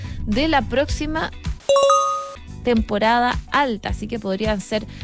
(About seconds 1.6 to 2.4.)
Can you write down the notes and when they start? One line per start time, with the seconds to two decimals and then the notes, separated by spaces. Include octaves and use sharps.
1.69 C#5
1.76 C#6
1.83 C#5
1.90 D#6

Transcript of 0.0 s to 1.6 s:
de la próxima